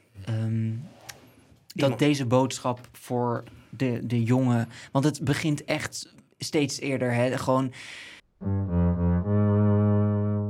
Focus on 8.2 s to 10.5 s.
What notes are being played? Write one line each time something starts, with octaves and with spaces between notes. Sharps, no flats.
G2
F2
F2
G#2